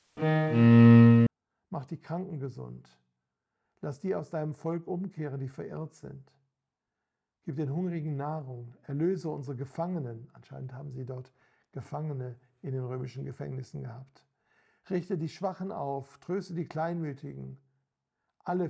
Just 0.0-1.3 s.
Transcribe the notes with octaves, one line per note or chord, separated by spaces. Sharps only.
D#3
A#2